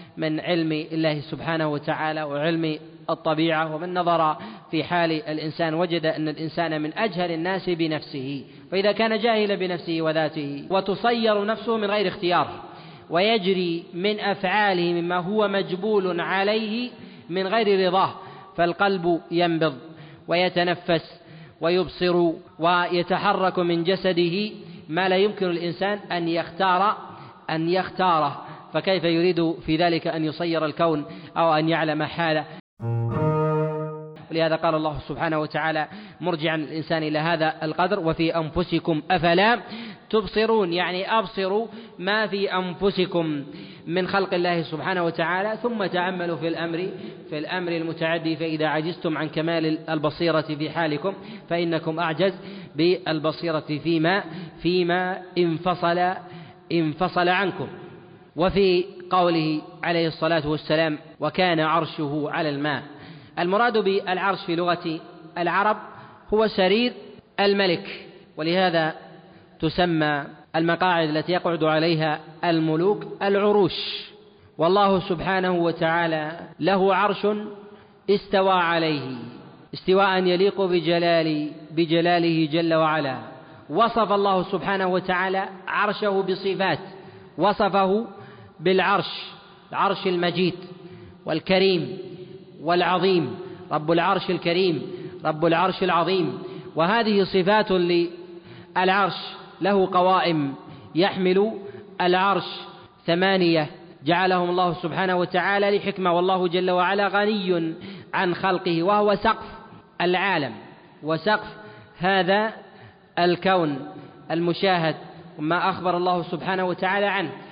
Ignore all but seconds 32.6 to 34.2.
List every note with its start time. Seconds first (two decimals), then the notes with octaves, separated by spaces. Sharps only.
32.80 A#2
33.12 D#3